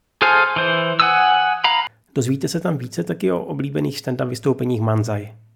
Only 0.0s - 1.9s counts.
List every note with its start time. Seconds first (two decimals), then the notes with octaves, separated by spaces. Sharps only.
0.22 G#4 A4 C5 F5 G#5
0.56 E3 C5
1.00 F#5 G#5 D#6 E6
1.64 F5 A#5 B5